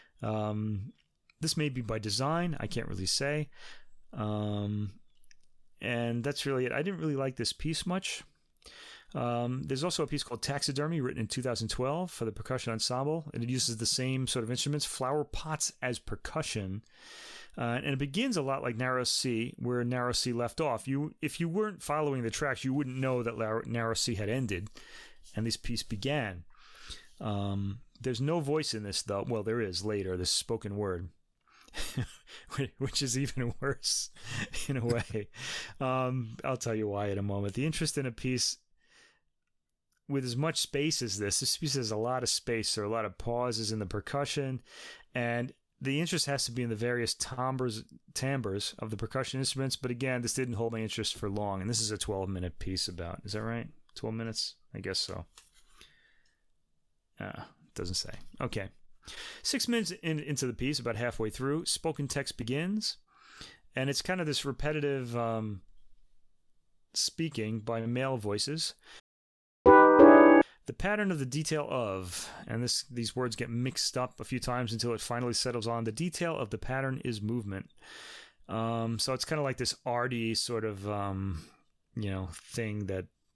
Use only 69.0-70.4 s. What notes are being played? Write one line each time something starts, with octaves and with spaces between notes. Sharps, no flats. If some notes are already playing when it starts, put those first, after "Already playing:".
D#4 G4 B4
D4 E4 G#4 B4 C#5